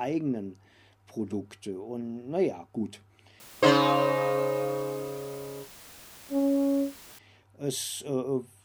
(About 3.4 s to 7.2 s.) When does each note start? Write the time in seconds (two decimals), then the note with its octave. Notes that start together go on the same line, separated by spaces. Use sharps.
3.63 C#3 D#4 C5
6.30 C#4